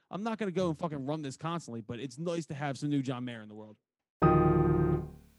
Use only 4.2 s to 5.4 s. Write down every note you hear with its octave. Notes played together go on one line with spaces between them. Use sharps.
D1 D#3 F3 G5 D#6